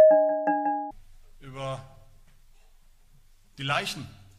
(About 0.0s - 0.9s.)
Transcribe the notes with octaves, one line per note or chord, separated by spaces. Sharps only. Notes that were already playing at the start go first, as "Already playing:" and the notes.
Already playing: D#5
D4
D4
D4
D4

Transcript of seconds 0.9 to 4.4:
über die Leichen,